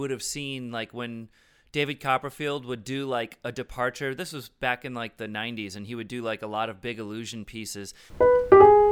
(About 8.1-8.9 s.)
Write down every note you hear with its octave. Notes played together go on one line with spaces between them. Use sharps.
B4
G4
G#4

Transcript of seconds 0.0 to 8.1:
would have seen like when David Copperfield would do like a departure. This was back in like the 90s and he would do like a lot of big illusion pieces